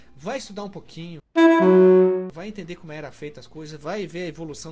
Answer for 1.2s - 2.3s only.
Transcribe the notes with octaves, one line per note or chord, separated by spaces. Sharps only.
E4
E4
F#3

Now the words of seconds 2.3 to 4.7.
vai entender como era feita as coisas, vai ver a evolução